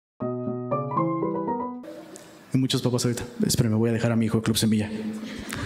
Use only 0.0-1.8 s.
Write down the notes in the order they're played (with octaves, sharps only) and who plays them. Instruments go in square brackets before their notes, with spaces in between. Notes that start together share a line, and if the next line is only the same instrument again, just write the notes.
[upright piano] B2 D#5 D#6
B2
C#3 D5 D6
B5
E3 C5 C6
G3 B4 B5
B4 B5
B3 A#4 A#5
B4 B5